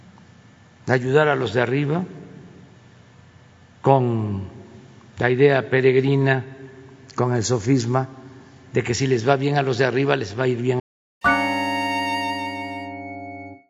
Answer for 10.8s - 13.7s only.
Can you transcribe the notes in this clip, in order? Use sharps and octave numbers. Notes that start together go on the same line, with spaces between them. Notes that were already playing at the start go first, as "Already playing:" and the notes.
G2 C#4 F5 A#5 D6 F#6 C#7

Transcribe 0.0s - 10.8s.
ayudar a los de arriba con la idea peregrina, con el sofisma de que si les va bien a los de arriba, les va a ir bien